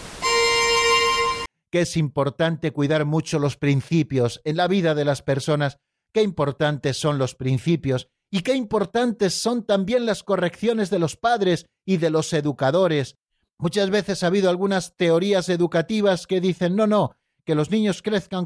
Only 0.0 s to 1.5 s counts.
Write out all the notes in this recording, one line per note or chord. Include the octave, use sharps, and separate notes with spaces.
A#4 C6